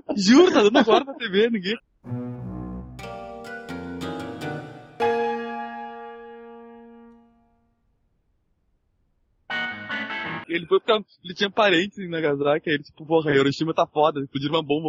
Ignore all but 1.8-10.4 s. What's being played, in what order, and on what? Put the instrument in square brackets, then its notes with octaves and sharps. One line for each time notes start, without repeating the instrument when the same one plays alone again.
[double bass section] B2
B1
[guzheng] G3 A#3
B4 F5
F2 A#4
F#2 E3 D#4 E4 F5
A#2
B2 D3 D#3
[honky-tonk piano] A#3 G#5
[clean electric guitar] E2 A#3 D#5 F#5
G#2
G#2 A3 B3 C#4 D4
E4 G4 A4
E2 G2 A#2 D#3 E3